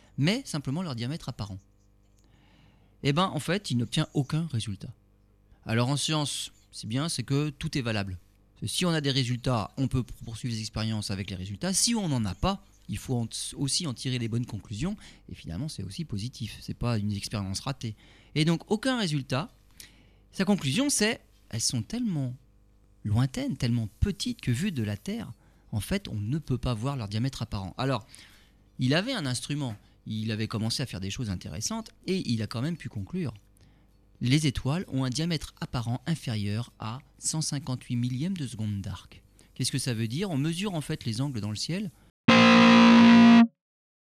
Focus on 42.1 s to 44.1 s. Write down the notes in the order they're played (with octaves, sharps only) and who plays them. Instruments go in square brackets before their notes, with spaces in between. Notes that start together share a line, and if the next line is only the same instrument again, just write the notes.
[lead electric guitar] A#3 C5